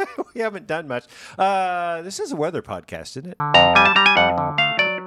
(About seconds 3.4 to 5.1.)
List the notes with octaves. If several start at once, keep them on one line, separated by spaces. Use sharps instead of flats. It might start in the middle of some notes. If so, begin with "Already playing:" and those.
Already playing: D3
F2 A#5
G3 G#5
A5
G3 A#5
G#5
F2 F#5
D3
A3 F5
F#3 D5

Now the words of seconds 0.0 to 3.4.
we haven't done much. Uh, this is a weather podcast, isn't it?